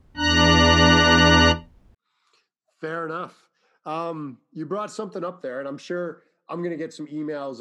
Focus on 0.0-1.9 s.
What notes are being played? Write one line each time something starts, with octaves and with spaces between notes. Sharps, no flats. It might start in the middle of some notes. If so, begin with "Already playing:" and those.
E2 D4 A#5 F#6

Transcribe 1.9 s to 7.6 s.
Fair enough. Um, you brought something up there, and I'm sure I'm going to get some emails